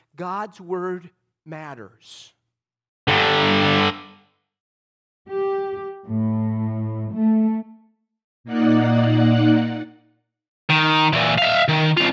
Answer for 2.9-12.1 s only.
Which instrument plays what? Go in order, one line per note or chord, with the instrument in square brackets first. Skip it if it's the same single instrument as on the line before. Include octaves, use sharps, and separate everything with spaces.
[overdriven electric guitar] G2 D3
[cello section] G4
A2
A3
[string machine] A#2 A#3 D#4 D5 F#5 F#6
[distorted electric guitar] D#3
A#2 E3
E5 F5
D#3
C2 F4